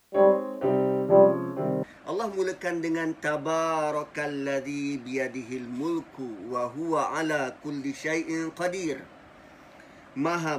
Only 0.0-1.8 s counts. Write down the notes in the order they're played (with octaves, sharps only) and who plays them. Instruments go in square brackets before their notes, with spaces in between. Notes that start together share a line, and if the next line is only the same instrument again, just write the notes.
[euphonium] G3 [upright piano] G#3 C4 D#4 G#4 C#5
[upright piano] C3 G3 C4 D#4 G4
[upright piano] C3 F3 G#3 C#4 [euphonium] G3
[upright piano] C3 D#3 G3 C4 G4